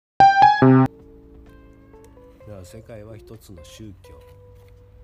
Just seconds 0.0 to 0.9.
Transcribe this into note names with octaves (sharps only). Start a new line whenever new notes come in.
G5
G#5
C3